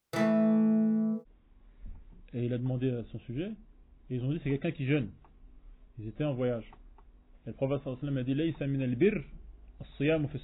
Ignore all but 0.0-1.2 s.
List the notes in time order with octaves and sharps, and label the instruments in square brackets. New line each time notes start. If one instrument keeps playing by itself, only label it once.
[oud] E3 A3